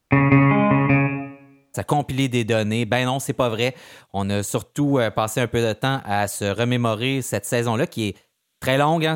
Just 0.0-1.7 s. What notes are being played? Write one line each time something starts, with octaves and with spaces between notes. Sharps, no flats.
C#3
C#3
G#3
C#3
C#3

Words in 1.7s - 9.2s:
à compiler des données. Ben non, c'est pas vrai. On a surtout euh, passé un peu de temps à se remémorer cette saison-là qui est très longue. hein.